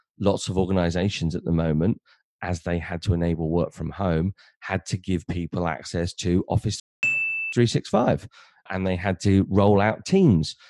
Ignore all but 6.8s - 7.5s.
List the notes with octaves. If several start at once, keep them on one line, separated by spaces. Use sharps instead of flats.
E7